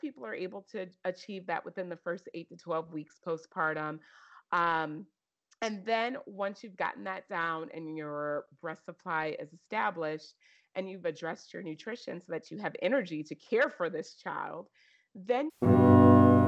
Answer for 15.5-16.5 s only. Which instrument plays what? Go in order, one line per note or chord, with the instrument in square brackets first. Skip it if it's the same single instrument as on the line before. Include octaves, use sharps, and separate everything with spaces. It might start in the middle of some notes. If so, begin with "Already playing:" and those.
[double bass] G2 [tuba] B2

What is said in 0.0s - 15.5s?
people are able to achieve that within the first eight to 12 weeks postpartum. Um, and then once you've gotten that down and your breast supply is established and you've addressed your nutrition so that you have energy to care for this child, then